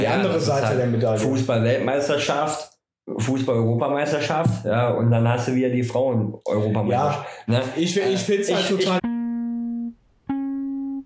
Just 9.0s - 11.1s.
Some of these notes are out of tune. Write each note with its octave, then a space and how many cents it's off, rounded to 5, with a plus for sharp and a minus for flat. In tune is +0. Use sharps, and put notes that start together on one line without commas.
A#3 +15
C#4 -25